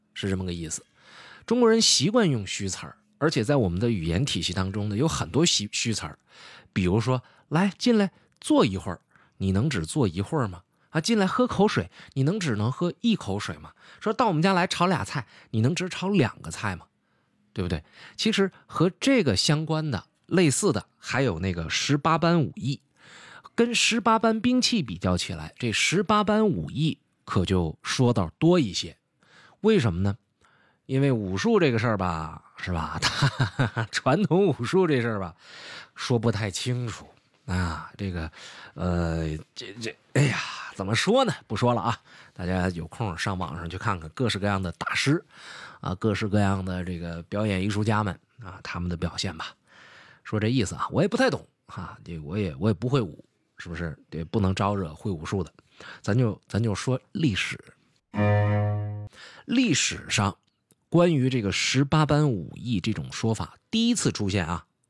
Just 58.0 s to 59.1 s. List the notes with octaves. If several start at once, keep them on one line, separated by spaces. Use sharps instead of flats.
G#2